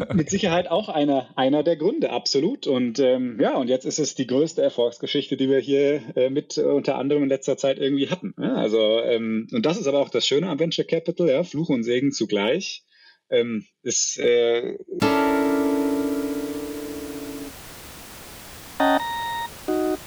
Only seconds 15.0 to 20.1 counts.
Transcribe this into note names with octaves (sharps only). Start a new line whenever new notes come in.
C#4 D4 E4 A4 A#4
C#4 D#5 F#5 G5 A5 A#5
A#5
D#4 F#4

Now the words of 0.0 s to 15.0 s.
Mit Sicherheit auch einer, einer der Gründe, absolut. Und ähm, ja, und jetzt ist es die größte Erfolgsgeschichte, die wir hier äh, mit äh, unter anderem in letzter Zeit irgendwie hatten. Ja, also, ähm, und das ist aber auch das Schöne am Venture Capital, ja, Fluch und Segen zugleich. Ähm, ist, äh,